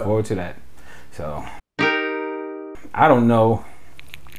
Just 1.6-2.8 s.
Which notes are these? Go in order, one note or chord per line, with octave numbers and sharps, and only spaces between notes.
D#4 G4 A#4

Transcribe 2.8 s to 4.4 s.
I don't know.